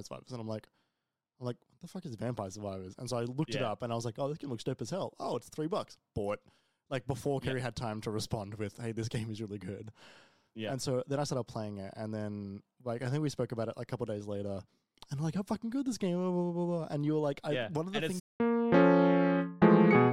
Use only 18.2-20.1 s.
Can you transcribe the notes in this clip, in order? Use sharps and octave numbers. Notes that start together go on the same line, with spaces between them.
A#3
F3 C#4 A4
E3 F3 G#3 A3
B2 G#4 C#7